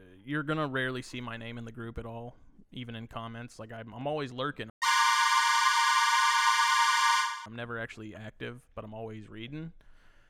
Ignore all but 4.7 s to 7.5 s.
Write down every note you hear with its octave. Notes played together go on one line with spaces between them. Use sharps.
A#5 C6 D6 F#6 G#6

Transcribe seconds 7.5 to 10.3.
I'm never actually active, but I'm always reading.